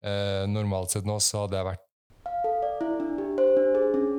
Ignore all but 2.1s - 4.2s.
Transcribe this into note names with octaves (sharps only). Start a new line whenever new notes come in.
F5
A4
D5
E4
D4
G4
C5
D4
G#4
C#4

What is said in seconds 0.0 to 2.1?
eh, Normalt sett nå så hadde jeg vært